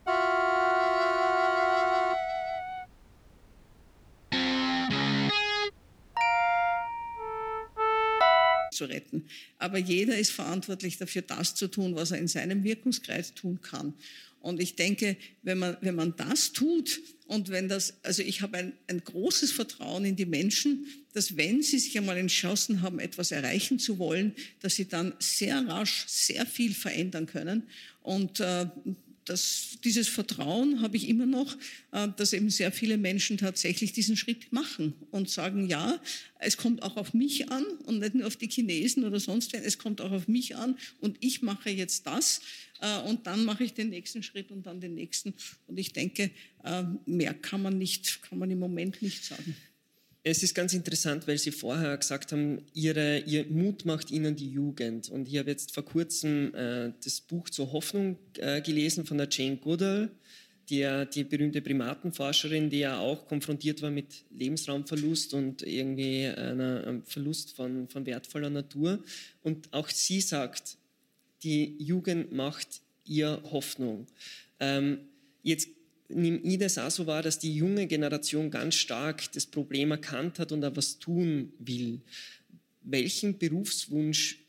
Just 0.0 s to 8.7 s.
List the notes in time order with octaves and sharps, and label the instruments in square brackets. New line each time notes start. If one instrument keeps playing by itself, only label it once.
[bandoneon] F4 F#4 F6 [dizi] E5 [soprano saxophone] F#5
[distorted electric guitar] C4 A5
C#3 G#3
G#4
[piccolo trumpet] F5 [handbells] A#5 D7
[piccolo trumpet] A4
A4
[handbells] E5 F#5 E6 [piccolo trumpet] B5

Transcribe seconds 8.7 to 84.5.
zu retten. Aber jeder ist verantwortlich dafür, das zu tun, was er in seinem Wirkungskreis tun kann. Und ich denke, wenn man, wenn man das tut und wenn das, also ich habe ein, ein großes Vertrauen in die Menschen, dass wenn sie sich einmal entschlossen haben, etwas erreichen zu wollen, dass sie dann sehr rasch sehr viel verändern können. Und äh, das, dieses Vertrauen habe ich immer noch, äh, dass eben sehr viele Menschen tatsächlich diesen Schritt machen und sagen, ja, es kommt auch auf mich an und nicht nur auf die Chinesen oder sonst wen, es kommt auch auf mich an und ich mache jetzt das äh, und dann mache ich den nächsten Schritt und dann den nächsten. Und ich denke, äh, mehr kann man nicht, kann man im Moment nicht sagen. Es ist ganz interessant, weil Sie vorher gesagt haben, Ihre, Ihr Mut macht Ihnen die Jugend. Und ich habe jetzt vor kurzem äh, das Buch zur Hoffnung äh, gelesen von der Jane Goodall, die, die berühmte Primatenforscherin, die ja auch konfrontiert war mit Lebensraumverlust und irgendwie einem Verlust von, von wertvoller Natur. Und auch sie sagt, die Jugend macht ihr Hoffnung. Ähm, jetzt nehme ich das auch so wahr, dass die junge Generation ganz stark das Problem erkannt hat und da was tun will. Welchen Berufswunsch